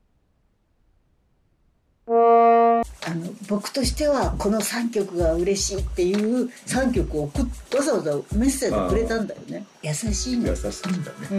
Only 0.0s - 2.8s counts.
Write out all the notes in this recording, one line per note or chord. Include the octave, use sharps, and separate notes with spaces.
A#3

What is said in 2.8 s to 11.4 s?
あの僕としてはこの3曲が嬉しいっていう3曲を送っわざわざメッセージくれたんだよね。優しいの。優しいんだね、うん。